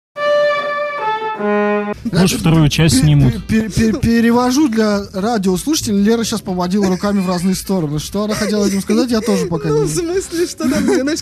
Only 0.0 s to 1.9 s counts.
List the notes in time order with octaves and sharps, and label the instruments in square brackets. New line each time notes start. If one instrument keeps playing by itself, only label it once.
[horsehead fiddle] D5
D5
A4
G#3